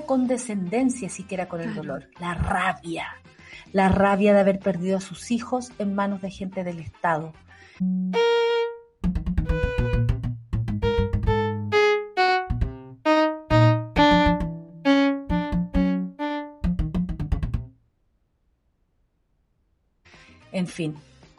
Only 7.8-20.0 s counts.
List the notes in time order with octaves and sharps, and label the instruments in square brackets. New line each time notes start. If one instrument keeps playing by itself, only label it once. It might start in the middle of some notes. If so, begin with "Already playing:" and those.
Already playing: [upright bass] F#3
[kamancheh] A#4
[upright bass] F3
D#3
F3
D#3
[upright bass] D#3 [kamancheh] B4
[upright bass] C#3
B2
A#2
C3
B2
A2
G#2
[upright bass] G#2 [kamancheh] A#4
[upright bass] G2
G#2
A2
[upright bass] G#2 [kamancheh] A4
[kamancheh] G#4
F#4
[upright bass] B2
C3
[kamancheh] D#4
[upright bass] A#2 [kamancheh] D#4
[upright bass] E3 [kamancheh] D4
[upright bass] F3
F3
E3
[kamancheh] C#4
[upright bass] F3 [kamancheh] D4
[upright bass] F3
[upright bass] F#3 [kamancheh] C#4
[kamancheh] D4
[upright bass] F3
D#3
F3
D#3
D3
C#3
C3
C3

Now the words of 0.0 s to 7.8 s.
condescendencia siquiera con el dolor, la rabia, la rabia de haber perdido a sus hijos en manos de gente del Estado.